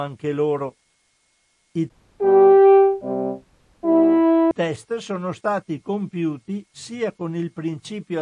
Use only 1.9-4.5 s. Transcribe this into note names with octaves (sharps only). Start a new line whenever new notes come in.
B2 G3 G4
C3 G3
B2 G3 E4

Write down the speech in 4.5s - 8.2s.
test sono stati compiuti sia con il principio